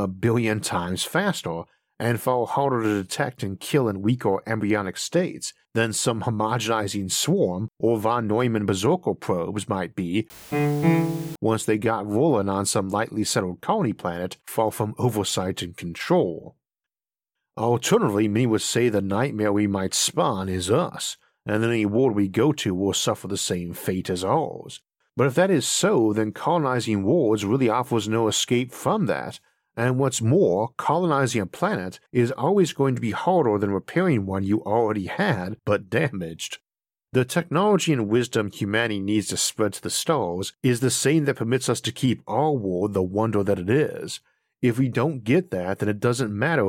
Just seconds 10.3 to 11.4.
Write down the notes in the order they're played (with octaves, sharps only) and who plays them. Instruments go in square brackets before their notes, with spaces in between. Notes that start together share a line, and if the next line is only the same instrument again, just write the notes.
[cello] D3
E3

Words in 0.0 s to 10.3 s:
a billion times faster and far harder to detect and kill in weak or embryonic states than some homogenizing swarm or von Neumann berserker probes might be